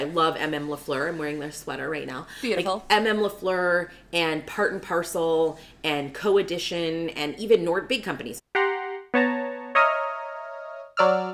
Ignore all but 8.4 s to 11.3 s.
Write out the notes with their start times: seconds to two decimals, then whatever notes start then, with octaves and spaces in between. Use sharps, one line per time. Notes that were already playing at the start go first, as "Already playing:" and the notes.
8.55 G4 F#5 A#5 C6
9.14 B3 C#5 A5 A#5
9.75 C#5 D#5 E5 A#5 D#6 F6
10.97 F#3 D5 E6 F6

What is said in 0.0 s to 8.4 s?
I love MM Lafleur. I'm wearing their sweater right now. Beautiful. Like MM Lafleur and Part and Parcel and Co-Edition and even Nord big companies,